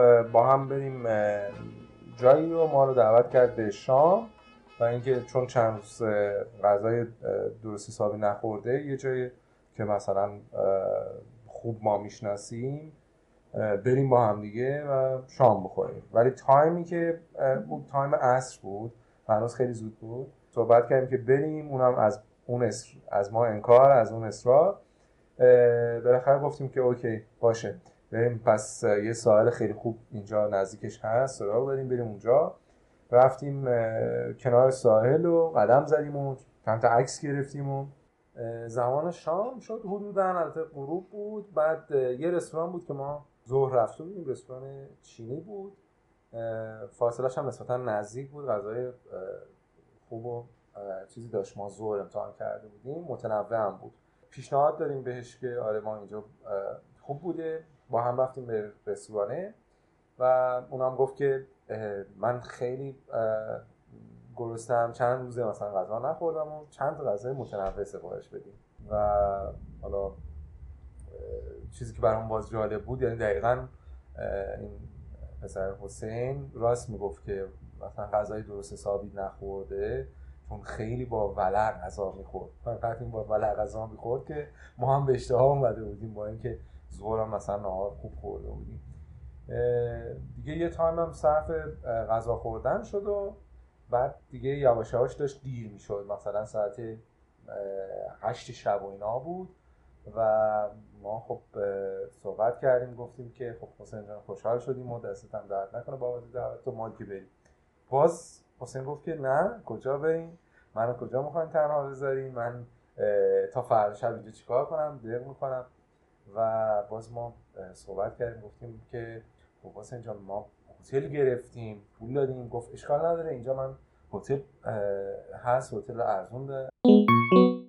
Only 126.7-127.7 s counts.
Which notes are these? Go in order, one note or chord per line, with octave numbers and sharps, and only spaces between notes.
G#3 B3
A#2 C#6
F#3 B3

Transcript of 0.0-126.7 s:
با هم بریم جایی و ما رو دعوت کرد به شام و اینکه چون چند روز غذای درست حسابی نخورده یه جایی که مثلا خوب ما می‌شناسیم بریم با هم دیگه و شام بخوریم. ولی time ی که بود time عصر بود هنوز خیلی زود بود. صحبت کردیم که بریم اونم از اون از ما انکار از اون اصرار. بالاخره گفتیم که okay باشه. بریم پس یه ساحل خیلی خوب اینجا نزدیکش هست سراغ بریم بریم اونجا. رفتیم کنار ساحل و قدم زدیم و چند تا عکس گرفتیم و زمان شام شد. حدودا البته غروب بود. بعد یه رستوران بود که ما ظهر رفته بودیم رستوران چینی بود. فاصلش هم نسبتا نزدیک بود. غذای خوب و چیزی داشت. ما ظهر امتحان کرده بودیم. متنوع هم بود. پیشنهاد داریم بهش که آره ما اینجا خوب بوده. با هم رفتیم به رستورانه و اونم گفت که من خیلی گرستم چند روزه مثلا غذا نخوردم و چند تا غذای متنوع سفارش بدیم. و حالا چیزی که برام باز جالب بود یعنی دقیقا این پسر حسین راست می‌گفت که مثلا غذای درست حسابی نخورده چون خیلی با ولع غذا می‌خورد. فقط این با ولع غذا می‌خورد که ما هم به اشتها اومده بودیم با اینکه ظهرم مثلا نهار خوب خورده بودیم. دیگه یه تایم هم صرف غذا خوردن شد و بعد دیگه یواش یواش داشت دیر می‌شد. مثلا ساعت هشت شب و اینا بود و ما خب صحبت کردیم گفتیم که خب حسین جان خوشحال شدیم و دستت هم درد نکنه بابت دعوت تو مال که بریم. باز حسین گفت که نه کجا بریم؟ منو کجا می‌خواین تنها بذارین من تا فردا شب اینجا چیکار کنم؟ دق می‌کنم. و باز ما صحبت کردیم گفتیم که خب حسین جان ما هتل گرفتیم پول دادیم گفت اشکال نداره اینجا من هتل هست هتل ارزون